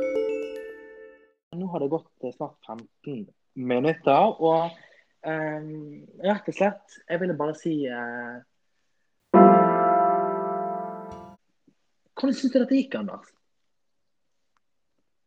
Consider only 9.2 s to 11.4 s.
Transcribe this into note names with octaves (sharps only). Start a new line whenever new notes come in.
F3 G3 A3 E4 F4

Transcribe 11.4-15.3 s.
Hvordan syns du dette gikk, Anders?